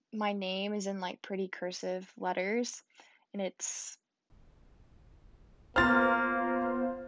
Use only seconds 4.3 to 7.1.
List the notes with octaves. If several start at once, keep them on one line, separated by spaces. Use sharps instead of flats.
A#3 B3 F4 C5 F6 A6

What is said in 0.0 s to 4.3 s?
my name is in like pretty cursive letters and it's